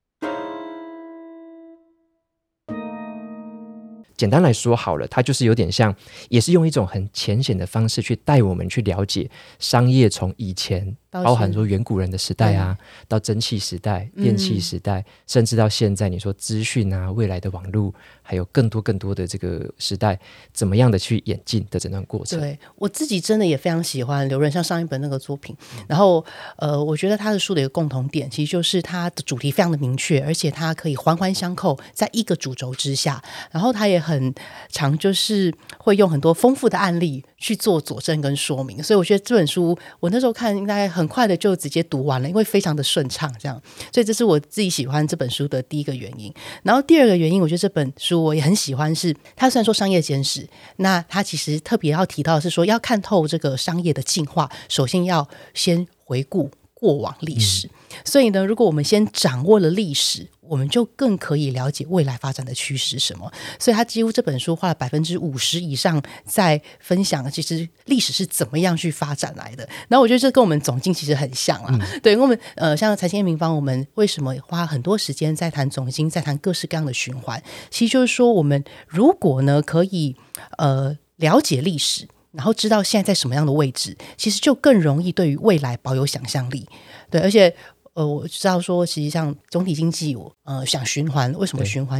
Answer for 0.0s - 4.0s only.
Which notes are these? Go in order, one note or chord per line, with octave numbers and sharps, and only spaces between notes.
D#4 E4 G#4 C5 C#5 F5
A3 A#3 D#4 D#5